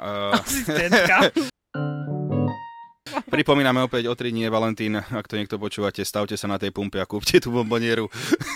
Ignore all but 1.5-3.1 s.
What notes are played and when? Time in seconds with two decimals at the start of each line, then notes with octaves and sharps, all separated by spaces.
1.74 D3 C4 F6 F#6
2.07 D3 F#3
2.29 G#2 D3 B3 C#5
2.48 A#5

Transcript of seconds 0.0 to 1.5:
Uh, Asistentka.